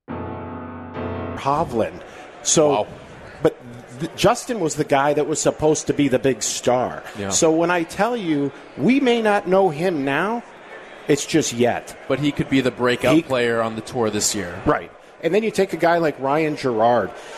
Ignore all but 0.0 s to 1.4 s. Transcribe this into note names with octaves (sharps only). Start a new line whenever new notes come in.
F#1 E2 B2 A3
F#1 E2 B2 A3